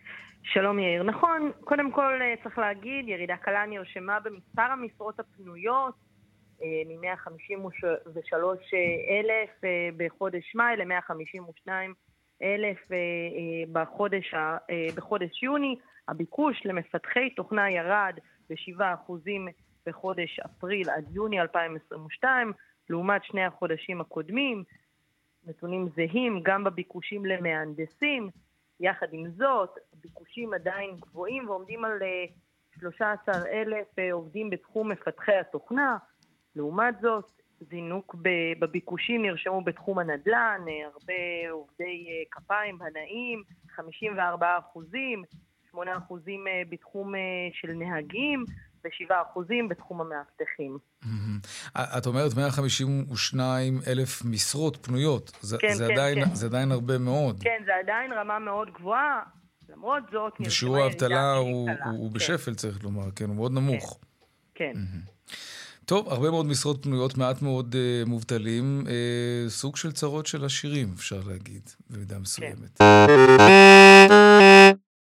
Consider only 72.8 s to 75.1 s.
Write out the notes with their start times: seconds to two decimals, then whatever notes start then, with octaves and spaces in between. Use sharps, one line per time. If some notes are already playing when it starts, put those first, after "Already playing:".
Already playing: G#2
73.07 D3
73.17 C3
73.27 C3
73.38 G#2
73.48 G3
74.10 G#3
74.40 G3